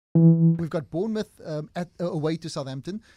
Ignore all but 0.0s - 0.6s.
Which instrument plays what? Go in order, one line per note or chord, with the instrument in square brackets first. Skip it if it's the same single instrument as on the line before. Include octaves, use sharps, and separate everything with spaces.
[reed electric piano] E3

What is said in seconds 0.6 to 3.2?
We've got Bournemouth um, at uh, away to Southampton.